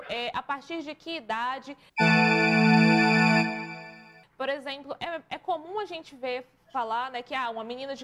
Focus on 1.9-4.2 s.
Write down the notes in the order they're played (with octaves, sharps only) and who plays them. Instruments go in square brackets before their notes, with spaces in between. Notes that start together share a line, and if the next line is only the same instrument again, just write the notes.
[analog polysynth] E3 A3 F#5 A5 D7 D#7